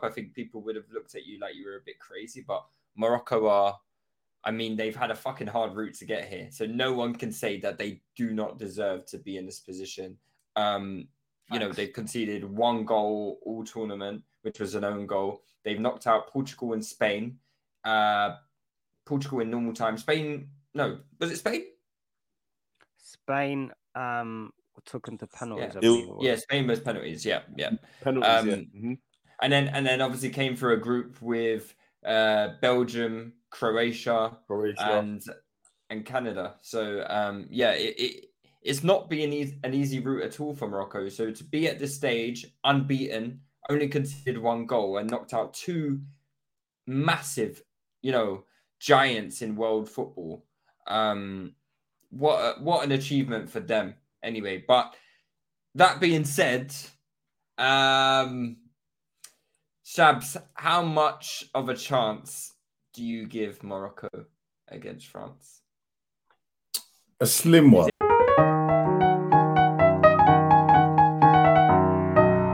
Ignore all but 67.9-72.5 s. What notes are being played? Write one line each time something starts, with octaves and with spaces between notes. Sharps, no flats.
G#4
A#4
B4
C#5
D#3 D#5
E5
F#3
F#5
D#3 G#5
F#5
F#2 E5
D#5
G#5
D#3 F#5
G#5
G#5
D#3 F#5
G#5
D#3 G#5
F#5
E5
F#5
F#2
B1 D#5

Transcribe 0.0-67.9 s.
I think people would have looked at you like you were a bit crazy, but Morocco are I mean, they've had a fucking hard route to get here. So no one can say that they do not deserve to be in this position. Um you know, they've conceded one goal all tournament, which was an own goal. They've knocked out Portugal and Spain. Uh, Portugal in normal time. Spain, no, was it Spain? Spain um took them to penalties. Yeah. I It- was. Yeah, Spain was penalties. Yeah, yeah. penalties. yeah. Um, Mhm. And then and then obviously came through a group with uh, Belgium, Croatia, Croatia. and and Canada. So um, yeah, it, it it's not eas- an easy route at all for Morocco. So to be at this stage unbeaten, only conceded one goal and knocked out two massive, you know, giants in world football. Um, what a, what an achievement for them. Anyway, but that being said, um, Shabs, how much of a chance do you give Morocco against France? A slim one.